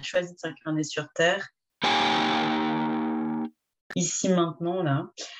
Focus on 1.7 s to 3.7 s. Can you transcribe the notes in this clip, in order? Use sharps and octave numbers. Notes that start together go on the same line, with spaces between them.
A#3 D#4 G4 C#5 G5 G#5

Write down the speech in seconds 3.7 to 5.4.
ici, maintenant, là.